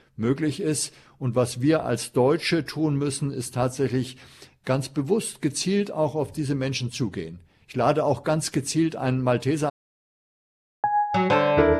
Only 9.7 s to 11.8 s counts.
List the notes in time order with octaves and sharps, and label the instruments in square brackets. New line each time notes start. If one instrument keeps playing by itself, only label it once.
[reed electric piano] G#5
[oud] F#3
[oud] D3 [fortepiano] C5 C#5 A5
[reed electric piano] D#2 A4 [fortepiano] D4 E4 A#4